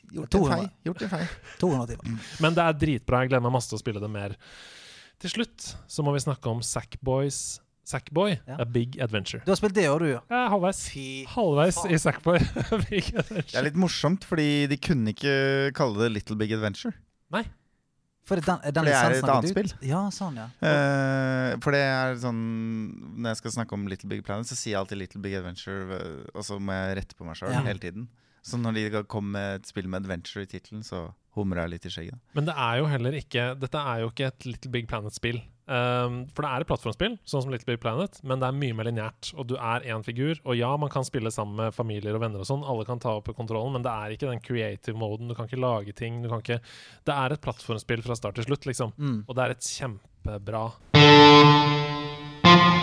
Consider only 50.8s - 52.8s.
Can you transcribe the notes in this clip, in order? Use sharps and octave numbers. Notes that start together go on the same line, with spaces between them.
D3
F3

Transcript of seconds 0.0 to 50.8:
Gjort 200. en feil. Gjort en feil. 200 timer. Men det er dritbra. Jeg gleder meg masse til å spille det mer. Til slutt så må vi snakke om Sackboys. Sackboy Ja. A Big Adventure. Du har spilt det òg, du. Ja, er halvveis. Fy Halvveis i Sackboy Big Adventure. Det er litt morsomt, fordi de kunne ikke kalle det Little Big Adventure. Nei. For det, den, den For det er et annet spill. Ja, sånn, ja. Uh, for det er sånn Når jeg skal snakke om Little Big Planet, så sier jeg alltid Little Big Adventure, eh, og så må jeg rette på meg sjøl Ja. hele tiden. Så når de kommer med et spill med adventure i tittelen, så humrer jeg litt i skjegget. Men det er jo heller ikke Dette er jo ikke et Little Big Planet-spill. Um, for det er et plattformspill, sånn som Little Big Planet, men det er mye mer lineært. Og du er én figur. Og ja, man kan spille sammen med familier og venner og sånn, alle kan ta opp kontrollen, men det er ikke den creative moden. Du kan ikke lage ting. Du kan ikke Det er et plattformspill fra start til slutt, liksom. Mm. Og det er et kjempebra